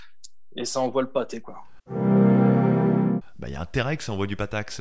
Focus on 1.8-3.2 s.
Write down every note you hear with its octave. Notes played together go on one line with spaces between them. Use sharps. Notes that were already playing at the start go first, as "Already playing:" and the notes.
C3 E3 F3 G3 A#3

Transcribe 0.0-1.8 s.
Et ça envoie le pâté, quoi.